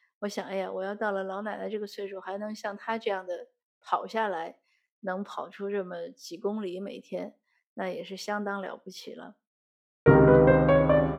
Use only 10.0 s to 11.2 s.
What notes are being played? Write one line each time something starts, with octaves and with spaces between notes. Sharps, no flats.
C#2 C3 D#3 A#4
B4
C5
C#5
D5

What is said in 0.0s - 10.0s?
我想，哎呀，我要到了老奶奶这个岁数，还能像她这样的跑下来，能跑出这么几公里每天，那也是相当了不起了。